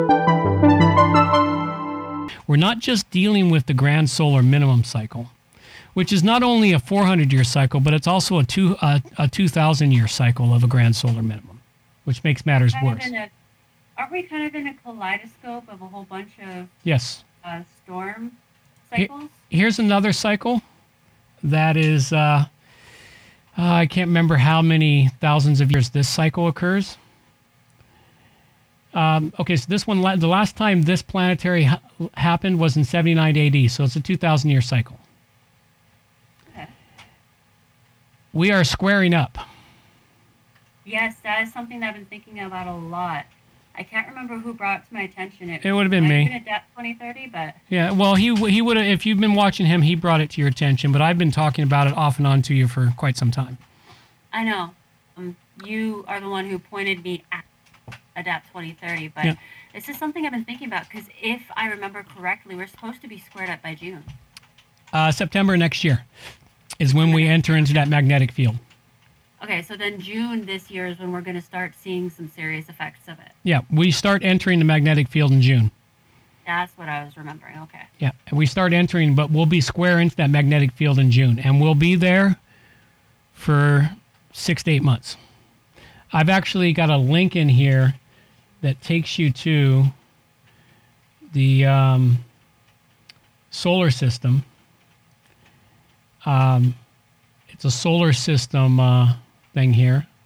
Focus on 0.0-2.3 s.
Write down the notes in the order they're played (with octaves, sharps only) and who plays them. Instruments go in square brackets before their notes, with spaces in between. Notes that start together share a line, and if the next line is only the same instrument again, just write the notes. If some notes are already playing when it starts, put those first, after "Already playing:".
Already playing: [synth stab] E3 A4 B4
D4 G5
E3 B5
G2
D4
A5
E3 B5
D4 C6
D4 E6
D4 C6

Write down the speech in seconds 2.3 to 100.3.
We're not just dealing with the grand solar minimum cycle, which is not only a 400 year cycle, but it's also a two a, a 2,000 year cycle of a grand solar minimum, which makes matters Kind worse. a, aren't we kind of in a kaleidoscope of a whole bunch of Yes. uh, storm cycles? here's another cycle that is uh, uh, i can't remember how many thousands of years this cycle occurs um, okay so this one, the last time this planetary ha- happened was in 79 ad so it's a 2000 year cycle Okay. we are squaring up Yes, that is something that I've been thinking about a lot. I can't remember who brought it to my attention. It it would've been might me. Have been Adapt 2030, but yeah well he, he would have if you've been watching him he brought it to your attention but i've been talking about it off and on to you for quite some time I know um, you are the one who pointed me at Adapt 2030. But Yeah. this is something I've been thinking about because if I remember correctly, we're supposed to be squared up by June. uh, september next year is when we enter into that magnetic field Okay, so then June this year is when we're going to start seeing some serious effects of it. Yeah, we start entering the magnetic field in June. That's what I was remembering. Okay. Yeah, and we start entering, but we'll be square into that magnetic field in June, and we'll be there for six to eight months. I've actually got a link in here that takes you to the um, solar system. Um, it's a solar system uh, thing here.